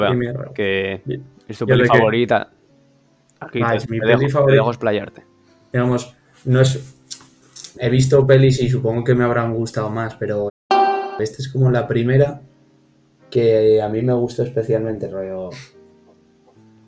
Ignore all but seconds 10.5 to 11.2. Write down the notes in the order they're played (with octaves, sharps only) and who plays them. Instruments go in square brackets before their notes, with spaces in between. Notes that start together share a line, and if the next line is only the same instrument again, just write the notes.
[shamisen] G4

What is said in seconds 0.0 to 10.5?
vea. Que es tu peli favorita. Aquí Va, te, es mi te peli dejo, te favorita. dejo explayarte. digamos, no es. He visto pelis y supongo que me habrán gustado más, pero